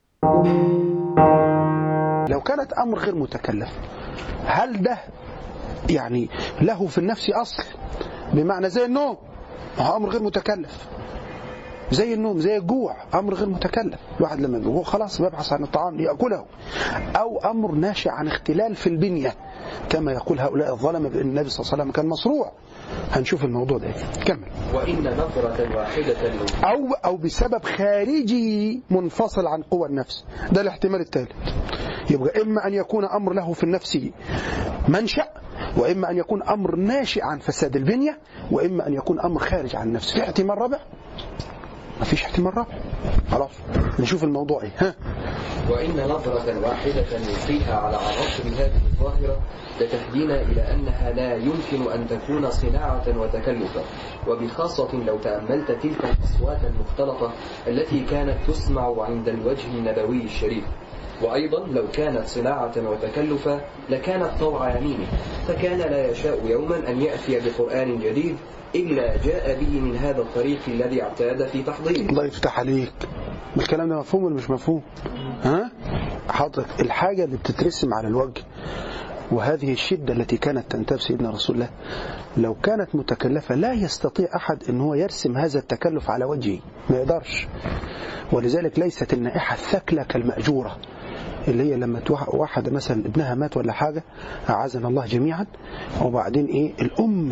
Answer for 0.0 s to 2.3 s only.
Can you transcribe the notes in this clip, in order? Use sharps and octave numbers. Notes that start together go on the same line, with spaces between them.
D#3
F3
D#3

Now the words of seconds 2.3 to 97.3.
لو كانت أمر غير متكلف هل ده يعني له في النفس أصل؟ بمعنى زي النوم. هو أمر غير متكلف. زي النوم زي الجوع أمر غير متكلف. الواحد لما بيجوع خلاص بيبحث عن الطعام ليأكله. أو أمر ناشئ عن اختلال في البنية كما يقول هؤلاء الظلمة بأن النبي صلى الله عليه وسلم كان مصروع هنشوف الموضوع ده. كمل. وإن نظرة واحدة أو أو بسبب خارجي منفصل عن قوى النفس. ده الاحتمال الثالث يبقى إما أن يكون أمر له في النفس منشأ وإما أن يكون أمر ناشئ عن فساد البنية وإما أن يكون أمر خارج عن النفس. في احتمال رابع؟ ما فيش احتمال رابع. خلاص نشوف الموضوع إيه. ها؟ وإن نظرة واحدة نلقيها على عناصر هذه الظاهرة لتهدينا إلى أنها لا يمكن أن تكون صناعة وتكلفا وبخاصة لو تأملت تلك الأصوات المختلطة التي كانت تسمع عند الوجه النبوي الشريف. وأيضا لو كانت صناعة وتكلفا لكانت طوع يمينه فكان لا يشاء يوما أن يأتي بقرآن جديد إلا جاء به من هذا الطريق الذي اعتاد في تحضيره. الله يفتح عليك. الكلام ده مفهوم ولا مش مفهوم؟ ها؟ حضرتك الحاجة اللي بتترسم على الوجه وهذه الشدة التي كانت تنتاب سيدنا رسول الله لو كانت متكلفة لا يستطيع أحد أن هو يرسم هذا التكلف على وجهه ما يقدرش. ولذلك ليست النائحة الثكلة كالمأجورة. اللي هي لما واحدة مثلا ابنها مات ولا حاجة أعاذنا الله جميعا. وبعدين إيه؟ الأم